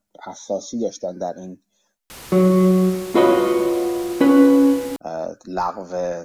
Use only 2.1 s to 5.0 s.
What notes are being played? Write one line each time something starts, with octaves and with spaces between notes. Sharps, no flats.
F#3
F4 F#4 B4 C#5 D#5
C#4 B4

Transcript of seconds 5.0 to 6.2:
لغو